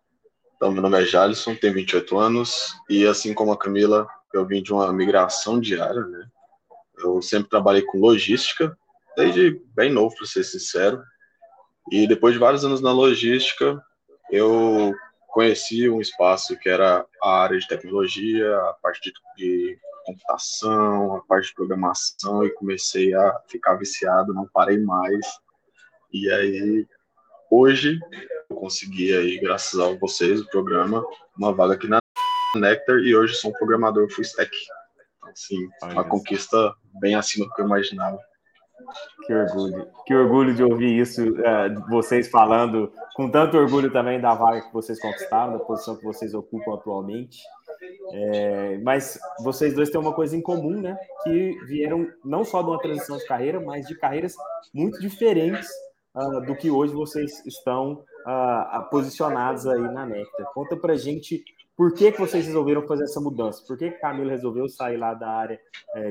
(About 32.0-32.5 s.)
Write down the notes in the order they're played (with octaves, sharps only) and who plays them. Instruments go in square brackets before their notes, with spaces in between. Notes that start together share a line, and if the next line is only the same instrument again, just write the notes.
[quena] B5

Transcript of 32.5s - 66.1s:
Nectar, e hoje sou um programador full stack. Então, assim, uma conquista bem acima do que eu imaginava. Que orgulho, que orgulho de ouvir isso, uh, vocês falando com tanto orgulho também da vaga que vocês conquistaram, da posição que vocês ocupam atualmente. É, mas vocês dois têm uma coisa em comum, né? Que vieram não só de uma transição de carreira, mas de carreiras muito diferentes uh, do que hoje vocês estão uh, posicionados aí na Nectar. Conta pra gente por que, que vocês resolveram fazer essa mudança? Por que, que Camila resolveu sair lá da área é,